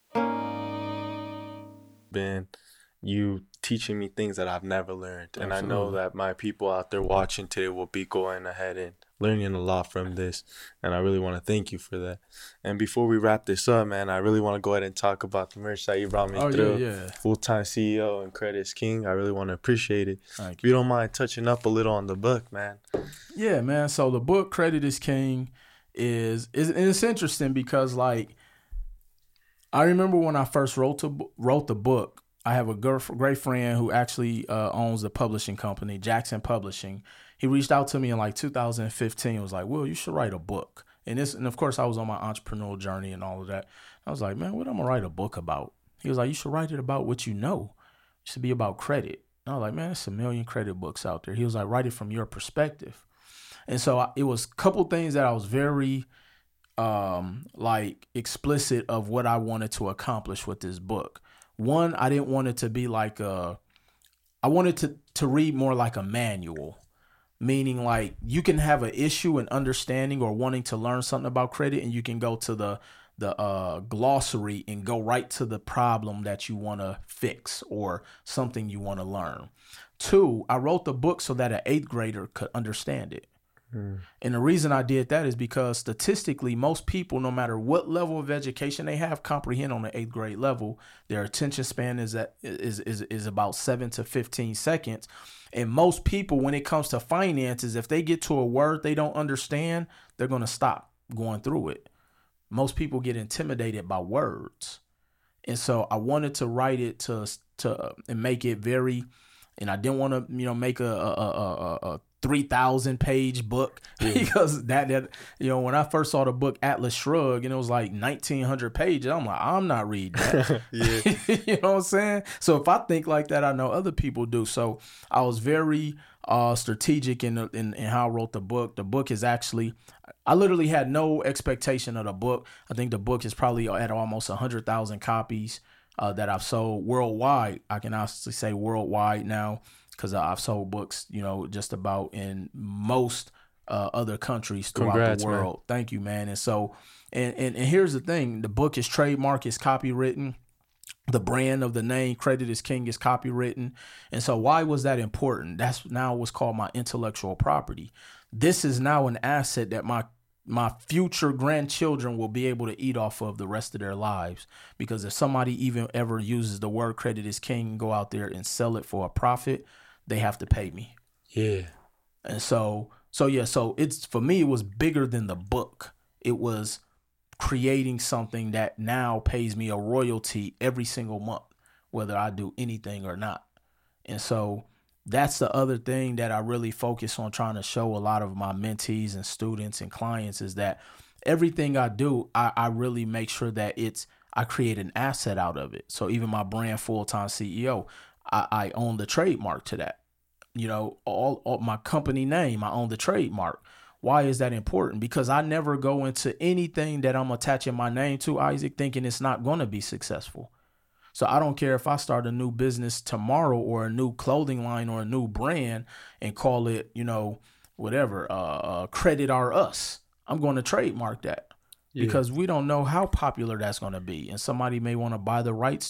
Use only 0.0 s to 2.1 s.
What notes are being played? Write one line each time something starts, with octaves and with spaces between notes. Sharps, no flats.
G#2 A#3 C#4 D#4 D5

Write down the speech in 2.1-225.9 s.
been you teaching me things that I've never learned. And I know that my people out there watching today will be going ahead and learning a lot from this. And I really want to thank you for that. And before we wrap this up, man, I really want to go ahead and talk about the merch that you brought me Oh, yeah, through. yeah. Full time CEO and Credits King. I really want to appreciate it. Thank If you don't mind touching up a little on the book, man. Yeah, man. So the book Credit is King is is and it's interesting because like I remember when I first wrote to, wrote the book. I have a great friend who actually uh, owns the publishing company, Jackson Publishing. He reached out to me in like 2015. Was like, "Will, you should write a book." And this, and of course, I was on my entrepreneurial journey and all of that. I was like, "Man, what am I gonna write a book about?" He was like, "You should write it about what you know. It should be about credit." And I was like, "Man, there's a million credit books out there." He was like, "Write it from your perspective." And so I, it was a couple things that I was very um like explicit of what I wanted to accomplish with this book. One, I didn't want it to be like a I wanted to to read more like a manual. Meaning like you can have an issue in understanding or wanting to learn something about credit and you can go to the the uh, glossary and go right to the problem that you want to fix or something you want to learn. Two, I wrote the book so that an eighth grader could understand it. And the reason I did that is because statistically, most people, no matter what level of education they have, comprehend on the eighth grade level. Their attention span is at is is is about seven to fifteen seconds. And most people, when it comes to finances, if they get to a word they don't understand, they're gonna stop going through it. Most people get intimidated by words, and so I wanted to write it to to and make it very and I didn't want to, you know, make a a, a, a, a three thousand page book because that that you know when I first saw the book Atlas Shrug and it was like nineteen hundred pages, I'm like, I'm not reading that. Yeah. you know what I'm saying? So if I think like that, I know other people do. So I was very uh, strategic in, in in how I wrote the book. The book is actually, I literally had no expectation of the book. I think the book is probably at almost hundred thousand copies uh, that I've sold worldwide. I can honestly say worldwide now because I've sold books, you know, just about in most uh, other countries throughout Congrats, the man. world. Thank you, man. And so, and, and and here's the thing: the book is trademark, is copywritten. The brand of the name, credit is king, is copywritten. And so, why was that important? That's now what's called my intellectual property. This is now an asset that my my future grandchildren will be able to eat off of the rest of their lives. Because if somebody even ever uses the word credit is king and go out there and sell it for a profit, they have to pay me. Yeah. And so, so yeah, so it's for me, it was bigger than the book. It was creating something that now pays me a royalty every single month, whether I do anything or not. And so that's the other thing that I really focus on trying to show a lot of my mentees and students and clients is that everything I do, I, I really make sure that it's I create an asset out of it. So even my brand full time CEO, I, I own the trademark to that. You know, all, all my company name, I own the trademark. Why is that important? Because I never go into anything that I'm attaching my name to, Isaac, thinking it's not going to be successful. So I don't care if I start a new business tomorrow or a new clothing line or a new brand and call it, you know, whatever, uh, uh credit our us. I'm going to trademark that yeah. because we don't know how popular that's going to be, and somebody may want to buy the rights